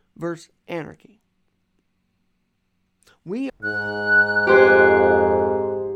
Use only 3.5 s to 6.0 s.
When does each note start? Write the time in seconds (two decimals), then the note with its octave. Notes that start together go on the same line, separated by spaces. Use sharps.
3.63 G#2 F#6
4.47 F2 G4 C5 G#5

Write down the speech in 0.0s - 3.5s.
versus anarchy. We